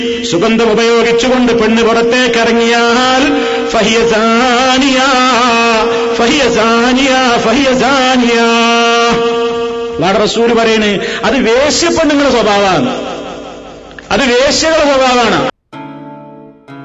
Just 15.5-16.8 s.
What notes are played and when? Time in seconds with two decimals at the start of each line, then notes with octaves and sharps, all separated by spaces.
15.73 F#2 D3 A3 C#4 E4
16.68 C#3 E3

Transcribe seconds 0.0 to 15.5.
സുഗന്ധം ഉപയോഗിച്ചുകൊണ്ട് പെണ്ണ് പുറത്തേക്ക് സാനിയ ഫഹിയ സാനിയ. ഫഹിയസാനിയ റസൂൽ പറയണേ അത് വേശ്യപ്പെണ്ണുങ്ങളുടെ സ്വഭാവമാണ്. അത് വേശ്യകളുടെ സ്വഭാവമാണ്.